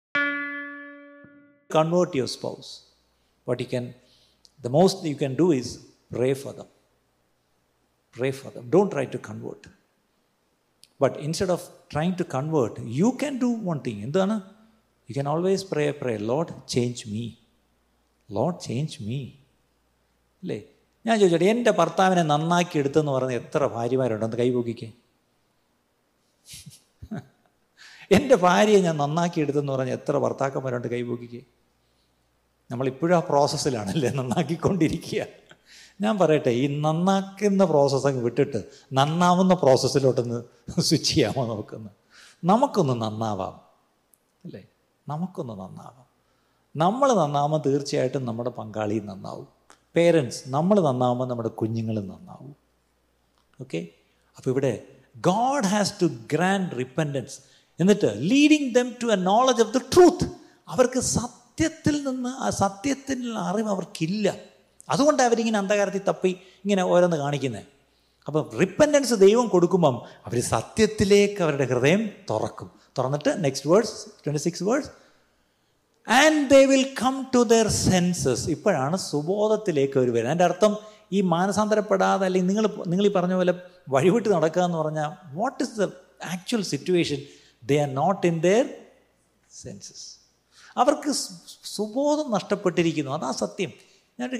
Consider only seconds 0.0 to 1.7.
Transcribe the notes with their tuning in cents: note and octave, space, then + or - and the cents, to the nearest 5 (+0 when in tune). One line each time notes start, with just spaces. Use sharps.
D4 -45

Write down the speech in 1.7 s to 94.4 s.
convert your spouse but you can the most you can do is pray for them pray for them don't try to convert but instead of trying to convert you can do one thing എന്താണ് you can always pray pray Lord change me load change me അല്ലേ ഞാൻ ചോദിച്ചോട്ടെ എന്റെ ഭർത്താവിനെ നന്നാക്കി എടുത്തെന്ന് പറഞ്ഞ എത്ര ഭാര്യമാരുണ്ടെന്ന് കൈപോക്കിക്ക്. എന്റെ ഭാര്യയെ ഞാൻ നന്നാക്കി എടുത്തെന്ന് പറഞ്ഞ എത്ര ഭർത്താക്കന്മാരുണ്ട് കൈപോക്കിക്ക്? നമ്മളിപ്പോഴും ആ പ്രോസസ്സിലാണല്ലേ നന്നാക്കിക്കൊണ്ടിരിക്കുക. ഞാൻ പറയട്ടെ ഈ നന്നാക്കുന്ന പ്രോസസ്സ് അങ്ങ് വിട്ടിട്ട് നന്നാവുന്ന പ്രോസസ്സിലോട്ടൊന്ന് സ്വിച്ച് ചെയ്യാമോ നമുക്കൊന്ന്? നമുക്കൊന്ന് നന്നാവാം. അല്ലേ? നമുക്കൊന്ന് നന്നാവാം. നമ്മൾ നന്നാവുമ്പോൾ തീർച്ചയായിട്ടും നമ്മുടെ പങ്കാളി നന്നാവും. പേരൻസ് നമ്മൾ നന്നാവുമ്പോൾ നമ്മുടെ കുഞ്ഞുങ്ങൾ നന്നാവും. ഓക്കെ അപ്പോൾ ഇവിടെ God has to grant repentance എന്നിട്ട് leading them to a knowledge of the truth അവർക്ക് സത്യത്തിൽ നിന്ന് ആ സത്യത്തിൽ അറിവ് അവർക്കില്ല. അതുകൊണ്ട് അവരിങ്ങനെ അന്ധകാരത്തിൽ തപ്പി ഇങ്ങനെ ഓരോന്ന് കാണിക്കുന്നത് അപ്പം റിപ്പൻഡൻസ് ദൈവം കൊടുക്കുമ്പം അവർ സത്യത്തിലേക്ക് അവരുടെ ഹൃദയം തുറക്കും. തുറന്നിട്ട് next words twenty six words and they will come to their senses ഇപ്പോഴാണ് സുബോധത്തിലേക്ക് അവർ വരുന്നത്. അതിന്റെ അർത്ഥം ഈ മാനസാന്തരപ്പെടാതെ അല്ലെങ്കിൽ നിങ്ങൾ നിങ്ങൾ ഈ പറഞ്ഞ പോലെ വഴിവിട്ട് നടക്കുക എന്ന് പറഞ്ഞാൽ what is the actual situation they are not in their senses അവർക്ക് സുബോധം നഷ്ടപ്പെട്ടിരിക്കുന്നു. അതാ സത്യം. ഞാനൊരു